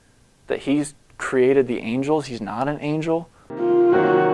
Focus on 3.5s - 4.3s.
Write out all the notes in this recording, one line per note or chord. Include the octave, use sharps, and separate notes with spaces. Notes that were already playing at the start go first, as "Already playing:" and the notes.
Already playing: C3 D#3 A#3
F4
C3 D#3 F#3 A#3 F#4